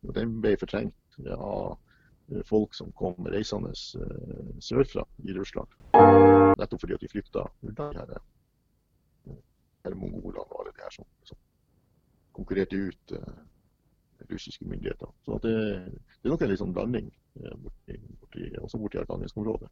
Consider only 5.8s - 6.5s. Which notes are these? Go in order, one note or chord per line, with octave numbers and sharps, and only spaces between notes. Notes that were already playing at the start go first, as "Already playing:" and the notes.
G2 G3 A#3 G#5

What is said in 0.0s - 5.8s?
og Den ble fortrengt av eh, folk som kom reisende eh, sørfra i Russland.